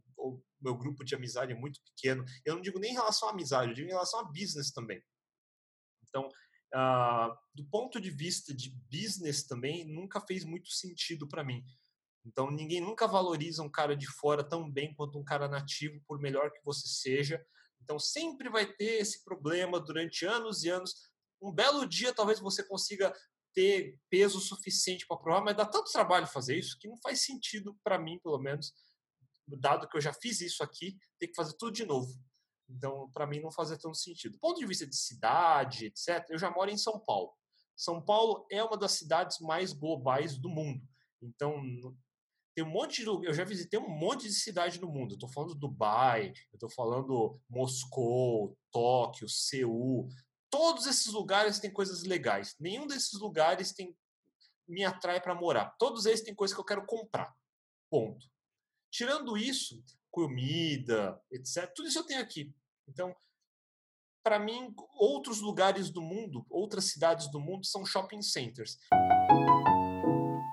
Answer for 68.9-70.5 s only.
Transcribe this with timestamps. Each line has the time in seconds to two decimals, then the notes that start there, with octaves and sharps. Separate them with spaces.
68.92 F#2 F#5
69.10 F#5
69.29 C#3 E3 B3 G#5
69.48 B5
69.66 F#2 A5
70.03 C#3 E3 B3